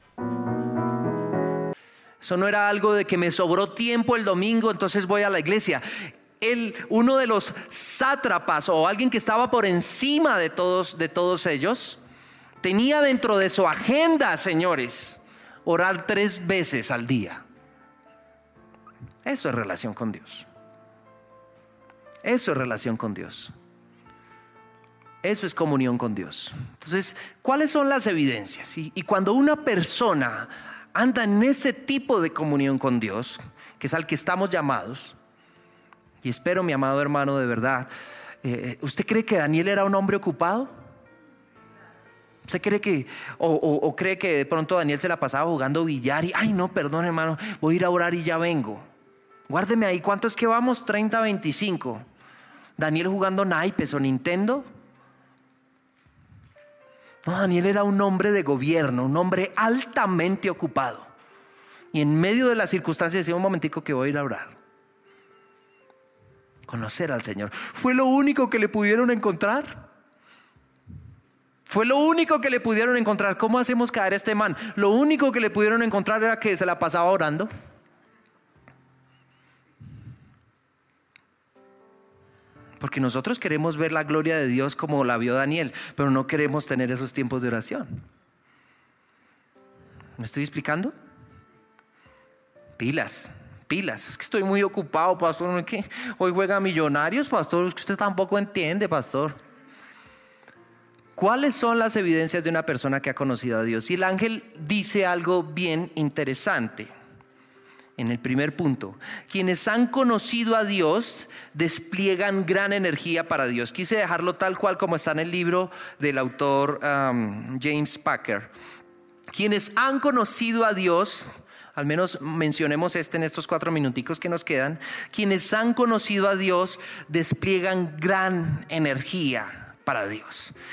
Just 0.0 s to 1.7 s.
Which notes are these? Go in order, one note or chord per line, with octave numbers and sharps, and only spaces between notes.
A#2 F#3 B3 F#4
B2 A#3 D#4
B2 A#3 E4
E3 G#3 D#4
E3 G#3 C#4 F#4